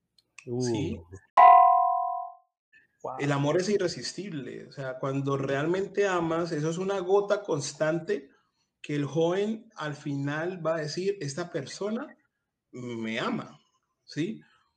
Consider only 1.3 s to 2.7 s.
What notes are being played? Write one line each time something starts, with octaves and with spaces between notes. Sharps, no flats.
F5 F#5 G#5 B5 C6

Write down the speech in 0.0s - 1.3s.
sí,